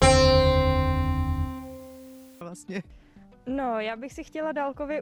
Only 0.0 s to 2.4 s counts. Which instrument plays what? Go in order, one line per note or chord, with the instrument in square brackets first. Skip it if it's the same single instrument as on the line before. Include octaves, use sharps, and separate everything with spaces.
[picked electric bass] F1 D#2 D3 [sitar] C4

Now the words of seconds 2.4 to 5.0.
vlastně? No, já bych si chtěla dálkově